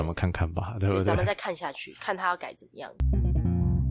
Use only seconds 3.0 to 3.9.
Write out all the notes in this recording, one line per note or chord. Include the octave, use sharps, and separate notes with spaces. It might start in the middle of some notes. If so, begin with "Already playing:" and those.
Already playing: C2
A#2 G3
F3
A#2 D#3
F2 F3
C2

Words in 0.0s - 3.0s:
咱们看看吧，对不对对咱？们再看下去，看他要改怎么样。